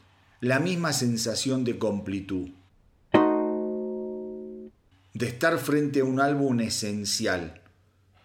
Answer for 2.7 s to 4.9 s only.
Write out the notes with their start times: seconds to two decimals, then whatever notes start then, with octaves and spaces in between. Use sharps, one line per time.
3.14 A3 D#4 F#4 C5 D#5